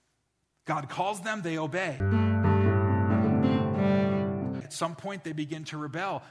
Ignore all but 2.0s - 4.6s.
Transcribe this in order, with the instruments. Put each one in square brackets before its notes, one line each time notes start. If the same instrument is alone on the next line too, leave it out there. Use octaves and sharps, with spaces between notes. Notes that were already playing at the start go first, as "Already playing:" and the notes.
Already playing: [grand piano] G2
[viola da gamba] A3
[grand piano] G2 [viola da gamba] A3
[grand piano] A2
C3
[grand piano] A2 [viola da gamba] G3
[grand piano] D3
C3
[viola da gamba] C4
[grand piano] C3
[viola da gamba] G3
[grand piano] C3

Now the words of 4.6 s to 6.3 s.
At some point, they begin to rebel.